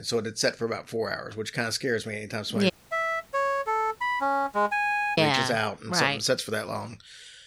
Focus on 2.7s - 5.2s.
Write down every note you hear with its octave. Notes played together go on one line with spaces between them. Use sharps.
E5
C#5
A4
B5
C#4
G#3
G#5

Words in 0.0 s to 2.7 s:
So it had set for about four hours, which kind of scares me anytime somebody